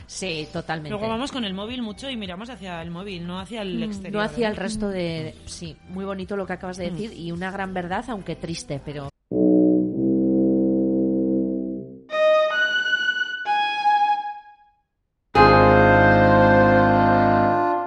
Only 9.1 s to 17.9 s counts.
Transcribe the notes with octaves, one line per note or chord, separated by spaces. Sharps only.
B1
C2
D#5
F#6
G#5
G#1 D4 F4 G#4 C5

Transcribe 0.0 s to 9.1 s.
Sí, totalmente. Luego vamos con el móvil mucho y miramos hacia el móvil, no hacia el exterior. No hacia ¿eh? el resto de... Sí, muy bonito lo que acabas de decir y una gran verdad, aunque triste, pero,